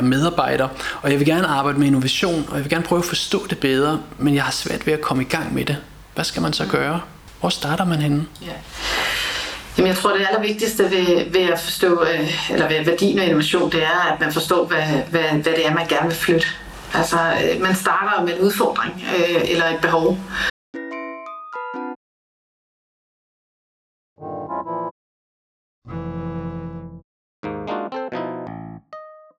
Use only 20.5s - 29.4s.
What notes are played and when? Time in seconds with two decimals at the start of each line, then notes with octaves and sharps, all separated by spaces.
20.74 C#4 E4 B4 A#6
20.91 E5 C6 C#7 D7
21.26 D#6
21.53 B4 A5 B5 F6
21.74 C4 D4 F4 B4 F#5 A5
24.19 G2 A#2 D3 D#3
24.48 F2 F3 G#3 C#4 E4 F4
24.65 A#2 E3 F3 E4
25.86 F1 E3
27.43 D#2 G#2 A#3
27.67 G#3 A#3 D4 D#4 F4 F#4
27.92 C4 A4 C5
28.12 B2 F3 D#4 E4
28.47 A1
28.93 D#5